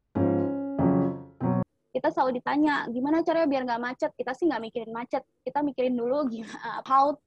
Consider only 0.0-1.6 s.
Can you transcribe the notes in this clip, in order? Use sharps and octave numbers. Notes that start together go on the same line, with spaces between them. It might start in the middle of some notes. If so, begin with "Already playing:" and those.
G#2 F3 C#4
F2 C#3 F#3
B2 F#3 C4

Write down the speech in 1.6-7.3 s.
kita selalu ditanya gimana caranya biar nggak macet? Kita sih nggak mikirin macet. Kita mikirin dulu gimana how